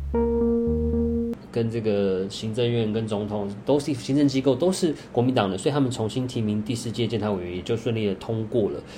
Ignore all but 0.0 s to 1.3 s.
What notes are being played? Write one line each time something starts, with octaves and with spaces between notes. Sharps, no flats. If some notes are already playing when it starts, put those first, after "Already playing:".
Already playing: C#2
A#3 A#4
A#3
D#2
A#3